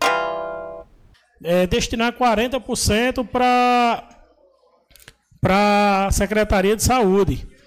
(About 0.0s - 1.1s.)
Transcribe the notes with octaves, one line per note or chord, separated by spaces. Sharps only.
E3 G3 F4